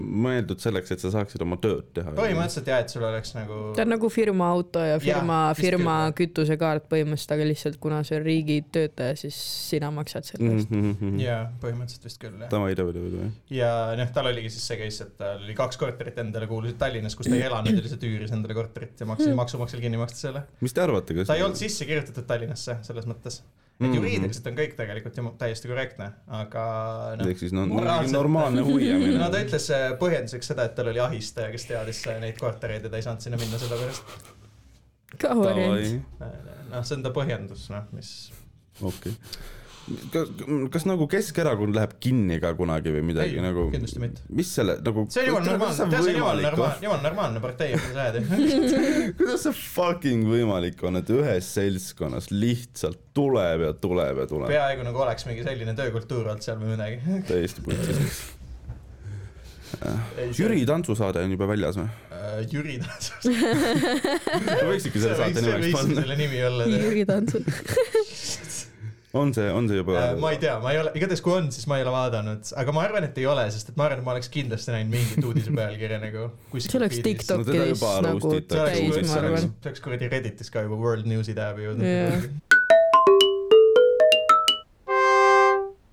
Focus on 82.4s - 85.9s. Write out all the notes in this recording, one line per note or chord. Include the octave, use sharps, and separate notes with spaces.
F#6
E5
C6
G4
F#7
A4
B4
D#5
F7
E6
F#7
G4 C5